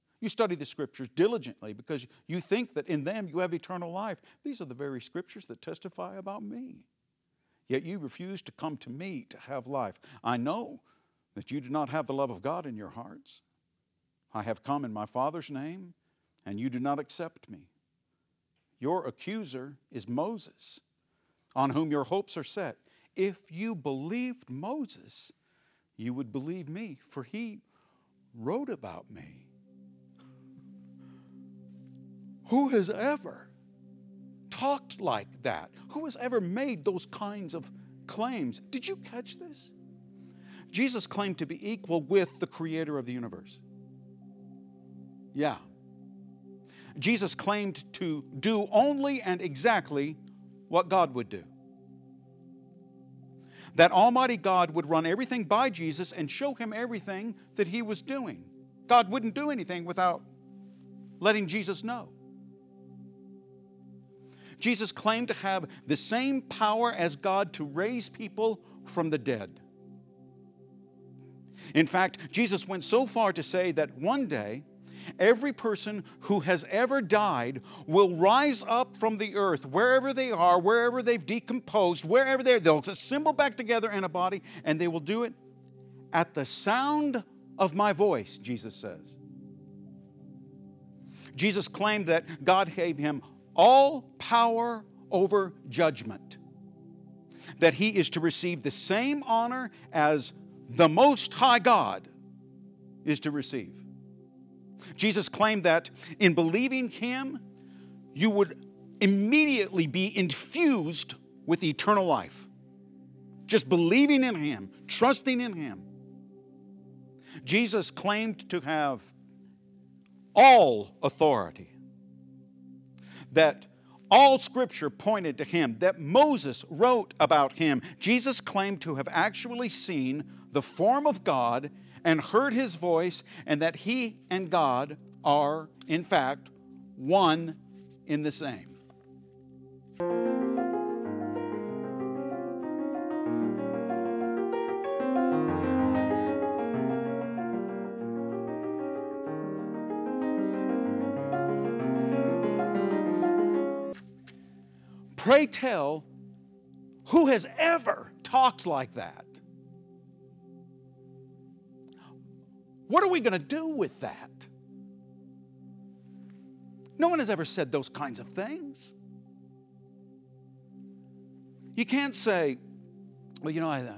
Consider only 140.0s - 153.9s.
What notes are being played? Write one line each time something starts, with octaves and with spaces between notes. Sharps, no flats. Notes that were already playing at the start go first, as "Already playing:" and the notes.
Already playing: F3 C5
A#3
C4
G4
F4
G#4
A#3
G#2
F4
A#4
G#3
C3
C4
G4
C#4
F4
C4
D#4
C#4
F4
D#4
A#2
G3
C#4
A#3
F4
A#3
F4
G4
A#4
G4
C#5
C4
F4
D#3
F2
C4
G#2
D#4
G#4
C#4
G#4
A#3
C3
A#3
C#4
A#3
F4
G3
A#3
A#3
A#2
C#4
G4
D#4
G4
C#4
G#4
C#4
D#3
G3
A#3
D#4
G#4
C4
D#4
G3
C4
A#3
G#2
C#4
C#3
F4
G#3
A#3
C3
A#3
C#4
F3
G#3
F4
G3
D#4
F3
F4
G#3
C#4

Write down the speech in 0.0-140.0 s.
You study the scriptures diligently because you think that in them you have eternal life. These are the very scriptures that testify about me. Yet you refuse to come to me to have life. I know that you do not have the love of God in your hearts. I have come in my Father's name, and you do not accept me. Your accuser is Moses, on whom your hopes are set. If you believed Moses, you would believe me, for he wrote about me. Who has ever talked like that? Who has ever made those kinds of claims? Did you catch this? Jesus claimed to be equal with the creator of the universe. Yeah. Jesus claimed to do only and exactly what God would do that Almighty God would run everything by Jesus and show him everything that he was doing. God wouldn't do anything without letting Jesus know. Jesus claimed to have the same power as God to raise people from the dead. In fact, Jesus went so far to say that one day, Every person who has ever died will rise up from the earth, wherever they are, wherever they've decomposed, wherever they're, they'll assemble back together in a body, and they will do it at the sound of my voice, Jesus says. Jesus claimed that God gave him all power over judgment, that he is to receive the same honor as the Most High God is to receive. Jesus claimed that in believing him, you would immediately be infused with eternal life. Just believing in Him, trusting in Him. Jesus claimed to have all authority, that all scripture pointed to him, that Moses wrote about him. Jesus claimed to have actually seen the form of God and heard his voice, and that he and God are, in fact, one in the same.